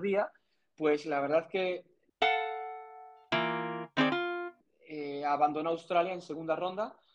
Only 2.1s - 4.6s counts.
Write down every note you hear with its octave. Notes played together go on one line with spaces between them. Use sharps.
A4 F5 F#5 A5
E3 A#3 F4
D#3 C4 G#4 D5
F4